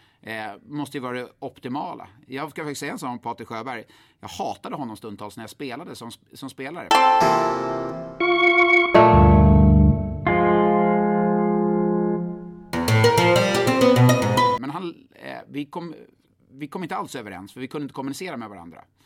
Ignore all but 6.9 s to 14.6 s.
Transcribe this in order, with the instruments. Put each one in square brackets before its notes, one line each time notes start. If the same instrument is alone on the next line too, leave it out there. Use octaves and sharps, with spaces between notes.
[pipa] C4 A4 [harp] G5
[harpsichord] C3 F3 A#3 [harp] E3 E4
[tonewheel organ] F4 C#6
[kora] A#2 A3
[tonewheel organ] D2 G2
[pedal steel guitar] F3 G#3 F4
[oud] E2
A2
A#4
F3
G3
G4
C4
B3
B2
D#5
G#2
B4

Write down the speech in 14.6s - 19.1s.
Men han, eh, vi, kom, vi kom inte alls överens för vi kunde inte kommunicera med varandra.